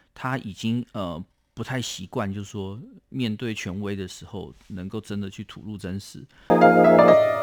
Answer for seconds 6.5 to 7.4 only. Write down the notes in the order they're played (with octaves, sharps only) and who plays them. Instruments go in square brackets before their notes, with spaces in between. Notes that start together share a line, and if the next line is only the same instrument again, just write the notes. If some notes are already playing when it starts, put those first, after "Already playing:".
Already playing: [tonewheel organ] F3 A#3 D#4 G#4
[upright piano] F5
E5
D5
D#5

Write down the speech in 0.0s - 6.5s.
他已经呃不太习惯，就是说面对权威的时候能够真的去吐露真实。